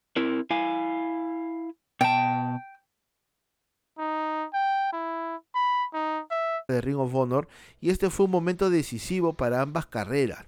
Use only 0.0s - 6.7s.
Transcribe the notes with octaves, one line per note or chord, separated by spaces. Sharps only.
C4 E4 A#4
E4 F5 G#5
B2 G5 A5
D#4
G5
E4
B5
D#4
E5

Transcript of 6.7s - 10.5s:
de Ring of Honor y este fue un momento decisivo para ambas carreras,